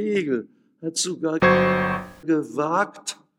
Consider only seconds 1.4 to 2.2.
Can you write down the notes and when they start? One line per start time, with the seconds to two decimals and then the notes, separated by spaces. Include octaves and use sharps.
1.42 G1 F#3 C5 C#6 G#6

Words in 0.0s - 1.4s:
Hegel, hat sogar